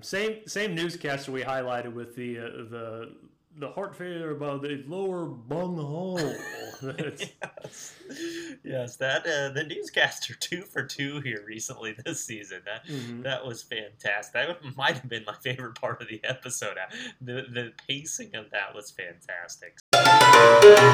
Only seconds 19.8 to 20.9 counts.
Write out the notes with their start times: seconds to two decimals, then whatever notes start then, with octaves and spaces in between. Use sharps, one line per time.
19.93 F5
20.05 A4
20.21 B4
20.33 A#2
20.62 G#3
20.77 B2